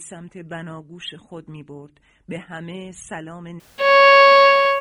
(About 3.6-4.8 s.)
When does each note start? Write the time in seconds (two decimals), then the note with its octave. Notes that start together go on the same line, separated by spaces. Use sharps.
3.82 C#5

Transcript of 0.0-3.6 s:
سمت بناگوش خود می برد به همه سلام